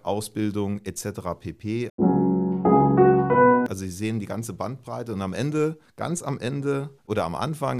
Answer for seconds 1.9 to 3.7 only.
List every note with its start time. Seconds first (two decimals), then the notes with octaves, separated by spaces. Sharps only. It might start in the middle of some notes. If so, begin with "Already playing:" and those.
1.98 C#2 C#3 F#3 C#4
2.65 C#2 C#3 F#3 C#4 G#4
2.97 F#4
3.30 B2 B3 B4